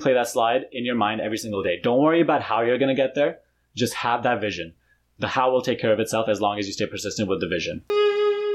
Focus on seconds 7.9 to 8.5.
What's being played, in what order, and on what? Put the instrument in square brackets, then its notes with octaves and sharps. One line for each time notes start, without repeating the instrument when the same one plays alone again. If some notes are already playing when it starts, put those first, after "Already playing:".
Already playing: [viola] G#4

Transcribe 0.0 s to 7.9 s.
play that slide in your mind every single day. Don't worry about how you're going to get there. Just have that vision. The how will take care of itself as long as you stay persistent with the vision.